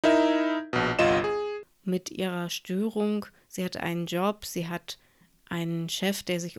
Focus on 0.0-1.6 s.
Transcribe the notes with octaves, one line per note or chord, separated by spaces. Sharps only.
D#4 E4 A#4 E5
A#1 B2
G1 C2 F4 D#5 E7
G#4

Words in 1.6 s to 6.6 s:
mit ihrer Störung. Sie hat einen Job, sie hat einen Chef, der sich